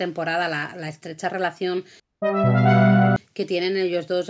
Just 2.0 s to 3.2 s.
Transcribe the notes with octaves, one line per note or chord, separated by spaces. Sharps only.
G3 D#5
E5
B2 E5
F5
G3 F#5
G3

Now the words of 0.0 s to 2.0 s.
temporada, la, la estrecha relación